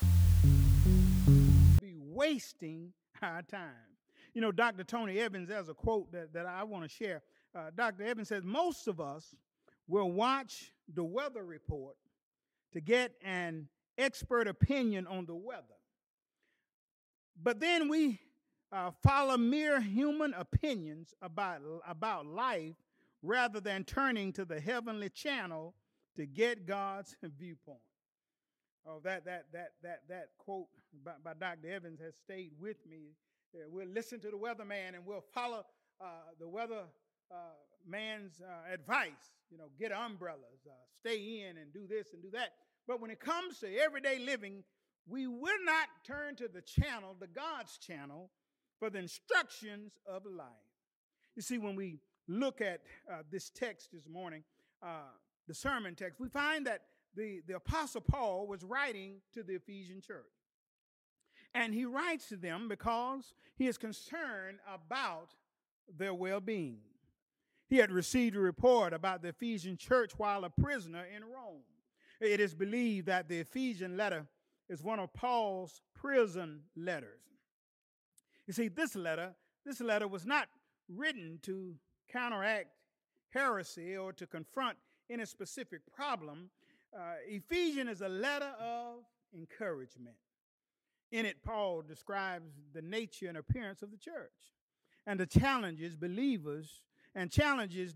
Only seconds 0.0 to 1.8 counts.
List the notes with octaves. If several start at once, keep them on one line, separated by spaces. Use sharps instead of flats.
F2
G1
C#3
G1
F#3
G1
C#3
F2